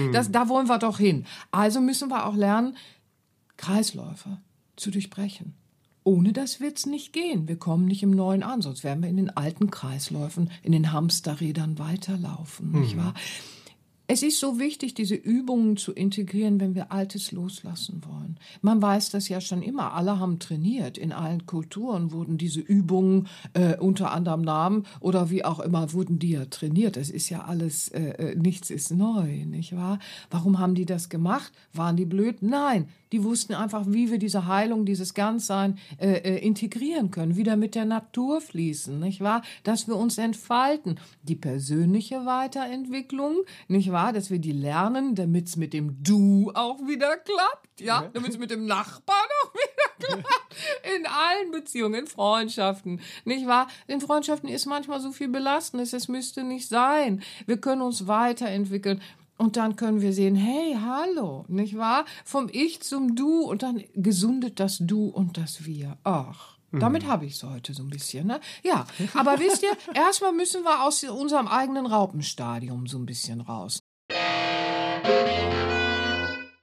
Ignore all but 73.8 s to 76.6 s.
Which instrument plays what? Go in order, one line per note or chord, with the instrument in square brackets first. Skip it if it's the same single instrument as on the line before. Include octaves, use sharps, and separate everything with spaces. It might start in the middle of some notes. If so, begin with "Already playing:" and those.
[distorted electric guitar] E3 D#5 [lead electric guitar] C5 F5
[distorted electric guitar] A3 A#3 [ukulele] G#4 C5 F5
[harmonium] F2 [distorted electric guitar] G#3 [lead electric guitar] A#3
[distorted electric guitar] C2
B4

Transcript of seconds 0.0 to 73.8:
Das, da wollen wir doch hin. Also müssen wir auch lernen, Kreisläufe zu durchbrechen. Ohne das wird's nicht gehen. Wir kommen nicht im Neuen an, sonst werden wir in den alten Kreisläufen, in den Hamsterrädern weiterlaufen, nicht wahr? Es ist so wichtig, diese Übungen zu integrieren, wenn wir Altes loslassen wollen. Man weiß das ja schon immer. Alle haben trainiert. In allen Kulturen wurden diese Übungen äh, unter anderem Namen oder wie auch immer wurden die ja trainiert. Das ist ja alles, äh, äh, nichts ist neu, nicht wahr? Warum haben die das gemacht? Waren die blöd? Nein, die wussten einfach, wie wir diese Heilung, dieses Ganzsein äh, äh, integrieren können, wieder mit der Natur fließen, nicht wahr? Dass wir uns entfalten. Die persönliche Weiterentwicklung, nicht wahr? Dass wir die lernen, damit es mit dem Du auch wieder klappt, ja? Damit es mit dem Nachbarn auch wieder klappt. In allen Beziehungen, in Freundschaften, nicht wahr? In Freundschaften ist manchmal so viel Belastendes, es müsste nicht sein. Wir können uns weiterentwickeln. Und dann können wir sehen, hey, hallo, nicht wahr? Vom Ich zum Du und dann gesundet das Du und das Wir. Ach, Damit habe ich es heute so ein bisschen. Ne? Ja, aber wisst ihr, erstmal müssen wir aus unserem eigenen Raupenstadium so ein bisschen raus.